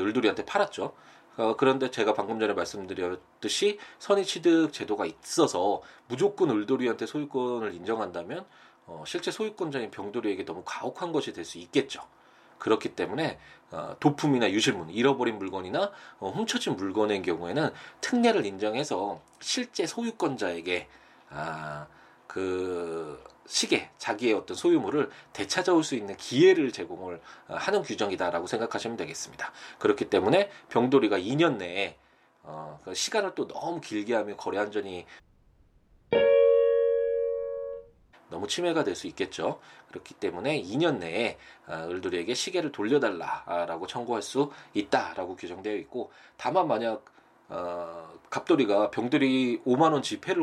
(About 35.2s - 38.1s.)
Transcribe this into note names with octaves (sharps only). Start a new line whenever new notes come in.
A#4 C#5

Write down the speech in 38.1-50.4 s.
너무 침해가 될수 있겠죠. 그렇기 때문에 2년 내에 어, 을돌이에게 시계를 돌려달라라고 청구할 수 있다라고 규정되어 있고 다만 만약 어, 갑돌이가 병돌이 5만 원 지폐를